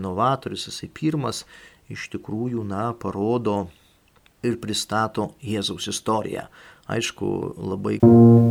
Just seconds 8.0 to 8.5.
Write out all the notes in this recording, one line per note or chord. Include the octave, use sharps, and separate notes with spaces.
A#2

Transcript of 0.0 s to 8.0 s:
inovatorius, jisai pirmas iš tikrųjų, na, parodo ir pristato Jėzaus istoriją. Aišku, labai